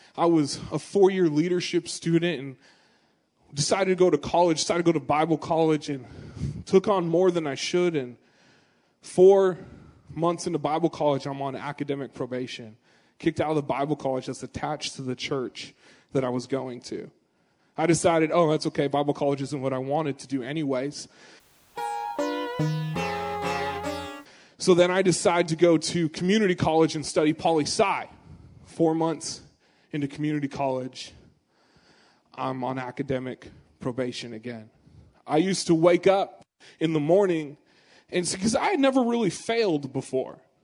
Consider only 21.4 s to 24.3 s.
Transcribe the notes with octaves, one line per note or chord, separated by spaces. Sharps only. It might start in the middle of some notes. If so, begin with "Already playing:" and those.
A#4 G#5
D4 F4 B4
D#3 B3
F2 A2 A3 C4 G#4
C#3 F3 B3
C#4 D4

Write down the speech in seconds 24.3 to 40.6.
So then I decided to go to community college and study poli sci. Four months into community college, I'm on academic probation again. I used to wake up in the morning and because I had never really failed before.